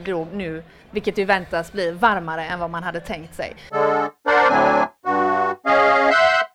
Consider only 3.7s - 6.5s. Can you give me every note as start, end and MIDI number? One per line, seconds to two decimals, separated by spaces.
3.72 4.06 50
3.72 4.06 56
3.72 4.06 69
4.27 4.48 62
4.27 4.48 70
4.27 4.48 72
4.27 4.48 74
4.27 4.48 78
4.49 4.83 38
4.49 4.83 45
4.49 4.83 54
4.49 4.83 60
4.49 4.83 62
4.49 4.83 80
5.05 5.51 43
5.05 5.51 66
5.66 6.10 61
5.66 6.10 68
5.66 6.10 75
5.66 6.10 77
6.10 6.41 76
6.10 6.41 78
6.10 6.41 84
6.10 6.41 88
6.10 6.41 90
6.10 6.41 91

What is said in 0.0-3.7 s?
blir nu, vilket ju väntas bli varmare än vad man hade tänkt sig?